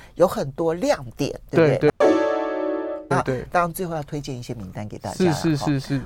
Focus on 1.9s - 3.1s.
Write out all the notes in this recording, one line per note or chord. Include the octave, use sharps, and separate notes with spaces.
D#4 E4 F#4 A4 C#5 D5